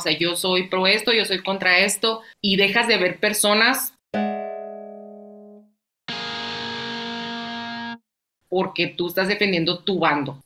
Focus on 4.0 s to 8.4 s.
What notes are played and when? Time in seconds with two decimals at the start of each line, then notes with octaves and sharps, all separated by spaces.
4.14 G#3 D5 E5 F#5
6.09 A#3 G#4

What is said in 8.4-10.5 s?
porque tú estás defendiendo tu bando.